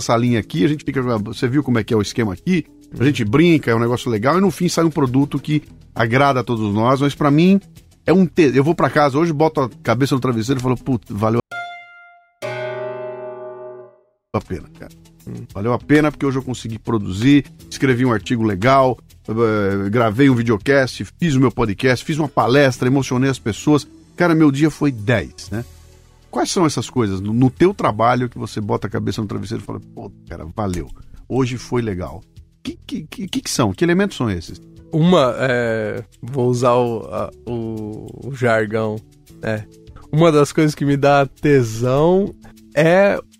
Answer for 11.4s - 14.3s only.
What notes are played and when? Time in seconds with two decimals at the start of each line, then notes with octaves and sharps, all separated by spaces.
11.51 F5
12.42 B2 G#3 D4 G4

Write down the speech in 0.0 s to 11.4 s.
salinha aqui, a gente fica. Você viu como é que é o esquema aqui? A gente brinca, é um negócio legal, e no fim sai um produto que agrada a todos nós, mas para mim é um te... Eu vou para casa hoje, boto a cabeça no travesseiro e falo, putz, valeu